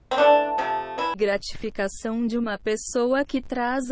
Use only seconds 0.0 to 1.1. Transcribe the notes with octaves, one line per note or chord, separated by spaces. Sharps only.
C4
E3 A3 D4
C3 F3 A3
E3 E4